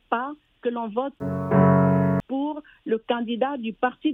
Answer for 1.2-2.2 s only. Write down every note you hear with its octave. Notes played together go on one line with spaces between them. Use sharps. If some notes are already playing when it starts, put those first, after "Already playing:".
Already playing: F#2 C#3 F#3 A3
F#2 C#3 F#3 A3